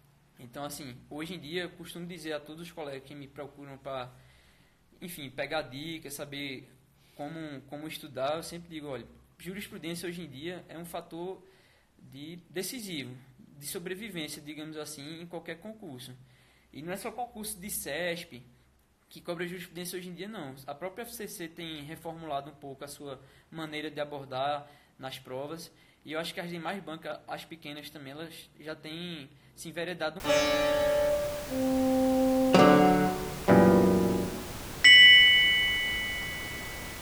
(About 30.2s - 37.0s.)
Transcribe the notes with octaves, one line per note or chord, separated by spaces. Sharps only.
D3 C#4
C4
D3 F#3
B1 F#2 A#2 E3 G3
B6 C#7 F#7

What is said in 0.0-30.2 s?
Então, assim, hoje em dia costumo dizer a todos os colegas que me procuram para enfim, pegar dicas, saber como, como estudar, eu sempre digo, olha, jurisprudência hoje em dia é um fator de decisivo, de sobrevivência, digamos assim, em qualquer concurso. E não é só concurso de CESP que cobra jurisprudência hoje em dia, não. A própria FCC tem reformulado um pouco a sua maneira de abordar nas provas. E eu acho que as demais bancas, as pequenas também, elas já têm se enveredado